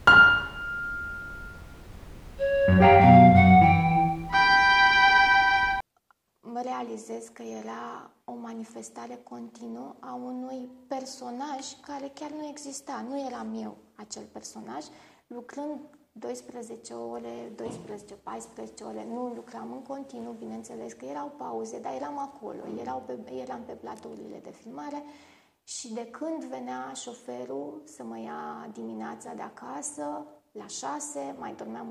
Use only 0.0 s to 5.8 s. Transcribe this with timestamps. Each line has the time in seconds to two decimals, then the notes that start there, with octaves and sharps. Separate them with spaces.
0.07 F6
2.38 C#5
2.68 F#2
2.80 G4 F5 G5 A#5
3.00 F#2 B2 F5
3.35 F#2 F#5
3.61 E3 G5
4.32 G5 B5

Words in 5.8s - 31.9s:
mă realizez că era o manifestare continuă a unui personaj care chiar nu exista. Nu eram eu acel personaj, lucrând 12 ore, 12-14 ore, nu lucram în continuu, bineînțeles că erau pauze, dar eram acolo, erau pe, eram pe platourile de filmare Și de când venea șoferul să mă ia dimineața de acasă, la șase, mai dormeam